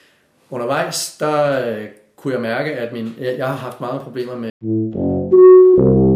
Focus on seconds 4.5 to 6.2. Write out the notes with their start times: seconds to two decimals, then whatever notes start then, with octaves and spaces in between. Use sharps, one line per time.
4.63 A2
4.93 F#1
5.32 F#4
5.76 C2